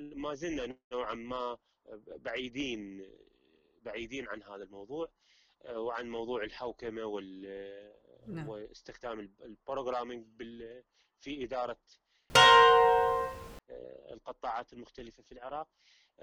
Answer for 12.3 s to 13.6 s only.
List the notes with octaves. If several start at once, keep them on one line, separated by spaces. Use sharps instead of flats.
A#4 C5 F#5